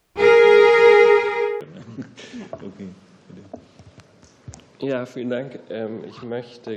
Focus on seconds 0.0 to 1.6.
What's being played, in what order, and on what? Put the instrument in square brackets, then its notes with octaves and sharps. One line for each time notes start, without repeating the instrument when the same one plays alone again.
[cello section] G#4 A#4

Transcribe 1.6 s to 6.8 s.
Ne? Ja. Okay. Ja, vielen Dank. Ähm, ich möchte